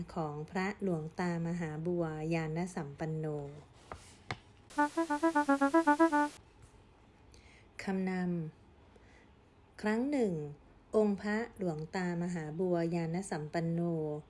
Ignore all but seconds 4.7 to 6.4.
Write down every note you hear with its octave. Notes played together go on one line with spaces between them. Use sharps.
D4
E4
D4
E4
D4
C#4
C#4
E4
D4
E4
D4